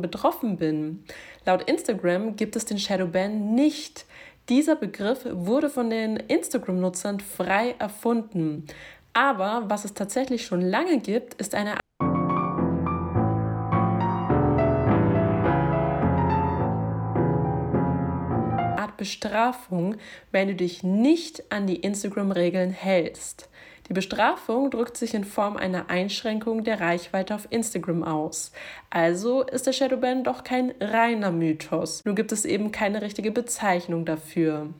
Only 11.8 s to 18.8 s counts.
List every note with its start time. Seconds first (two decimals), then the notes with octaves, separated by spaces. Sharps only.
12.00 F1 F2 D3 F3 C#6
12.15 C#6
12.29 C#6
12.37 D6
12.43 C#6
12.58 F1 F2 E3
12.86 D6
13.15 A1 A2 E3
13.72 A1 A2 F3 C#6
14.00 A#5
14.29 E1 D2 D3
14.58 E5
14.87 A1 G2 E3
15.15 E5
15.44 C#2 C#3 E3
15.72 E5
16.01 F1 F2 C#3
16.18 A#5
16.30 A5
16.58 A1 A2 E3
17.15 E1 E2 C#3 E3
17.44 G5
17.73 F1 F2 C#3 F3
18.30 A#1 A2 E3
18.50 G5
18.58 F5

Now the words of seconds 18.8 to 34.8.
Art Bestrafung, wenn du dich nicht an die Instagram-Regeln hältst. Die Bestrafung drückt sich in Form einer Einschränkung der Reichweite auf Instagram aus. Also ist der Shadowban doch kein reiner Mythos. Nur gibt es eben keine richtige Bezeichnung dafür.